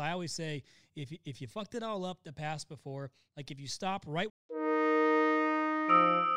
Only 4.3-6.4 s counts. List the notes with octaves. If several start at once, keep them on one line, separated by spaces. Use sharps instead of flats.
D#4 A#4
F3 D#6 E6 D7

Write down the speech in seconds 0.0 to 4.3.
I always say if if you fucked it all up the past before, like if you stop right